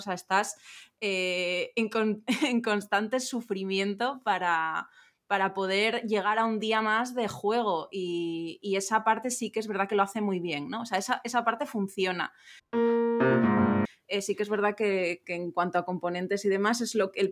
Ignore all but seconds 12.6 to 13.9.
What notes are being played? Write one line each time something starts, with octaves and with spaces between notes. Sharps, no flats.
A#3
C3
A#2
G#2
G2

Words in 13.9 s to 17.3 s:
Eh, sí que es verdad que, en cuanto a componentes y demás es lo, el